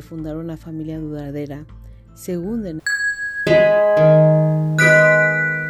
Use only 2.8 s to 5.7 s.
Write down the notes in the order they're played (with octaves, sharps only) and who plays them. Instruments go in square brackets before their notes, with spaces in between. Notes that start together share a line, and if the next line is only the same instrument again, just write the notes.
[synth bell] G#6
[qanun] G#3 D#5 B5
D#3
[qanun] G#3 B3 [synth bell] F#6 B6 D7